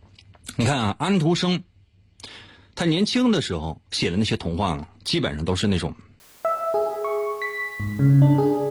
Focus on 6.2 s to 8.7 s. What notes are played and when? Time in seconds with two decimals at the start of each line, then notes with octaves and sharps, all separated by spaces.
6.45 E5
6.74 G#4
7.04 C#6
7.42 B6
7.80 G#2
7.99 C#3
8.22 D4
8.38 G#4